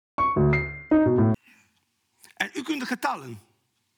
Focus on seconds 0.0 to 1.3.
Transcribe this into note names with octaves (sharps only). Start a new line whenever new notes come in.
C#6
D2
C7
D#4
B2
A2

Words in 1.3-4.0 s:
En u kunt de getallen